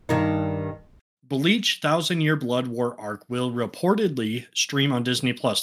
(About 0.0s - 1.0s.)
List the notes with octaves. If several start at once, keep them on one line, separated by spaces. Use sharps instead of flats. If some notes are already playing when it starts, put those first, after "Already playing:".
G2 D#3 D#4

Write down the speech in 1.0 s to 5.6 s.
Bleach Thousand Year Blood War arc will reportedly stream on Disney Plus.